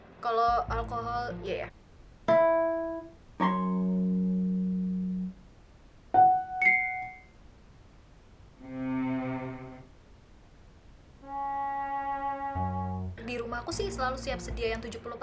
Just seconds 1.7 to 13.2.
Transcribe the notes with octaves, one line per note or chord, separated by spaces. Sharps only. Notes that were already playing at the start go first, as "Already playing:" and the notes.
E4
F#2 C#5 A#5 C6
F#5
C7 C#7
C3
C#4
F#2